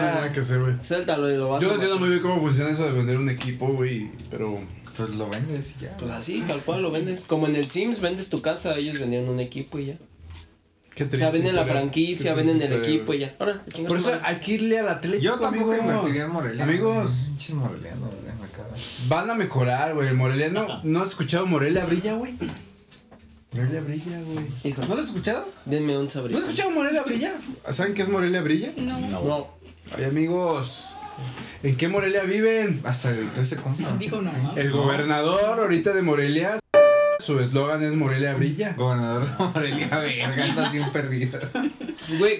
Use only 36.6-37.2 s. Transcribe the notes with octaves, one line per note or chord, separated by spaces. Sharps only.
D5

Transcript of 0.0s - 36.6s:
hay nada que hacer, güey. Suéltalo y lo vas Yo a no entiendo muy bien cómo funciona eso de vender un equipo, güey, pero. Pues lo vendes y ya. Pues así, tal cual lo vendes. Como en el Sims vendes tu casa, ellos vendieron un equipo y ya. Qué O sea, venden la franquicia, venden el equipo y ya. Ahora, Por eso hay que irle al Atlético. Yo tampoco amigos. en Morelia. Amigos, Pinches morelianos, güey, me van a mejorar, güey. El Moreliano. ¿No has escuchado Morelia Brilla, güey? Morelia Brilla, güey. Hijo. ¿No lo has escuchado? Denme un ¿No sabrito. has escuchado Morelia Brilla? ¿Saben qué es Morelia Brilla? No. No. Ay, amigos. ¿En qué Morelia viven? Hasta gritó ese compa. Dijo no. El gobernador ahorita de Morelia,